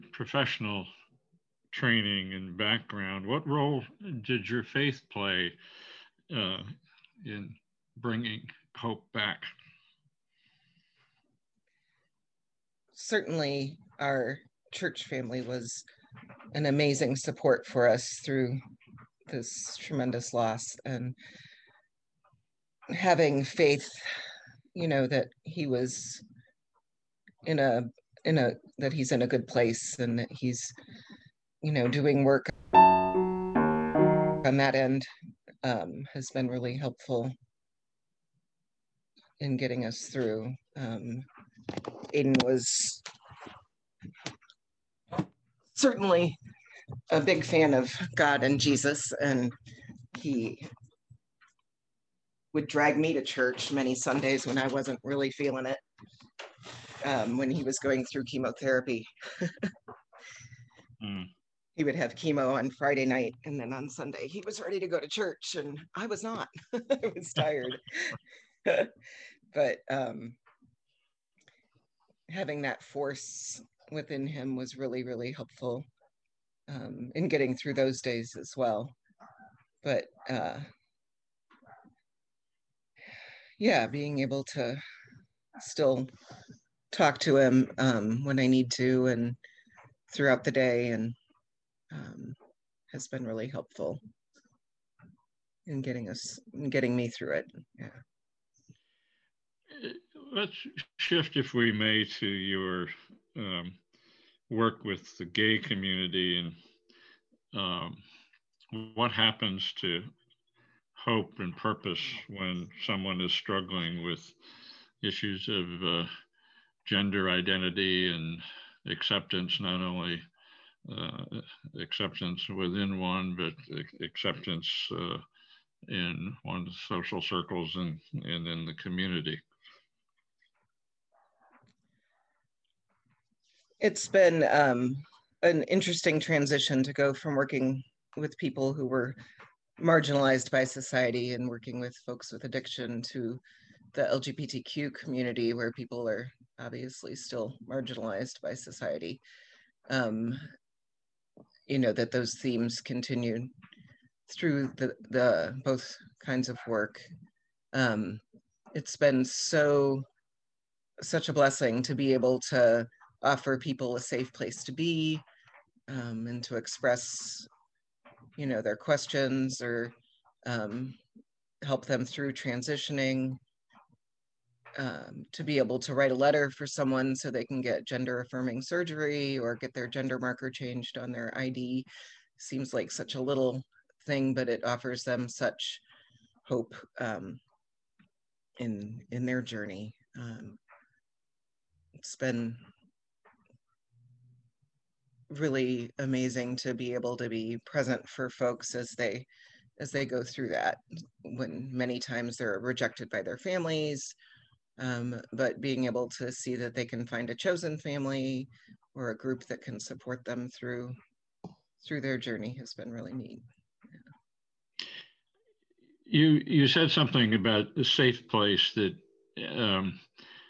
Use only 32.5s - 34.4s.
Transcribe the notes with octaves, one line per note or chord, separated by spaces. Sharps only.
F#2 A5
F#3
D#2
D#3 F#3